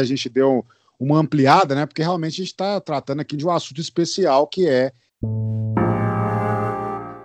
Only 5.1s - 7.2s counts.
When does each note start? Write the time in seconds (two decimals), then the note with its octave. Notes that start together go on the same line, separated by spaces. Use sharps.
5.23 A2
5.77 A#1 G#3 G4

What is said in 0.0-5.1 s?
gente deu uma ampliada, né? Porque realmente a gente está tratando aqui de um assunto especial que é